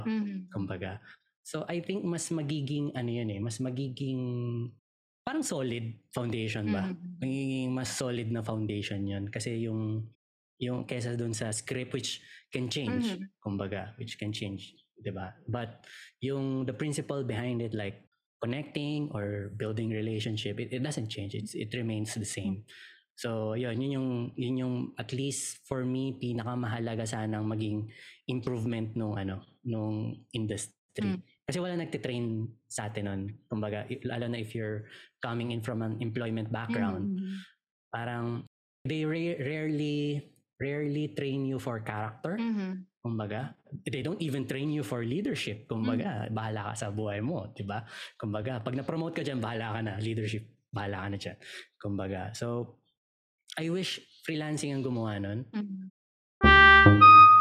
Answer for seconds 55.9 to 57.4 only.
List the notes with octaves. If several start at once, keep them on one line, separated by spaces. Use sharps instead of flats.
D2 G4
G#2
D#6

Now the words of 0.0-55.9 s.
Mhm. Kumbaga. So I think mas magiging ano yun eh, mas magiging parang solid foundation ba? Mhm. Magiging mas solid na foundation yun kasi yung yung kesa dun sa script which can change, Mhm. kumbaga, which can change, 'di ba? But yung the principle behind it like connecting or building relationship, it, it doesn't change. It's, it remains the same. So, yun, yun yung, yun yung at least for me, pinakamahalaga sanang maging improvement nung ano, nung industry. Mm. Kasi wala nagtitrain sa atin nun. Kumbaga, lalo na if you're coming in from an employment background, Mhm. parang they ra- rarely rarely train you for character. Mhm. Kumbaga, they don't even train you for leadership. Kumbaga, bahala ka sa buhay mo, 'di ba? Kumbaga, pag na-promote ka diyan, bahala ka na leadership, bahala ka na diyan. Kumbaga, so I wish freelancing ang gumawa nun. Mhm.